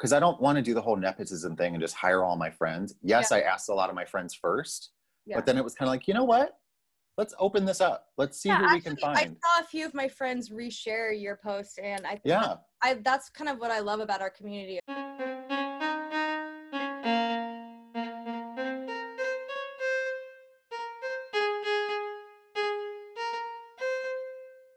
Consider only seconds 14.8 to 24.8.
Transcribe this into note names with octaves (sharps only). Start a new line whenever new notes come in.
C#4
C4
C#4
D#4
D#4
C#4
A#3
A#3
A#3
C4
A#4
C5
C#5
C5
A#4
C5
G#4
G#4
G#4
A#4
C5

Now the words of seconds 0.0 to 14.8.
because I don't want to do the whole nepotism thing and just hire all my friends. Yes, yeah. I asked a lot of my friends first, yeah. but then it was kind of like, you know what? Let's open this up. Let's see yeah, who actually, we can find. I saw a few of my friends reshare your post, and I yeah, I that's kind of what I love about our community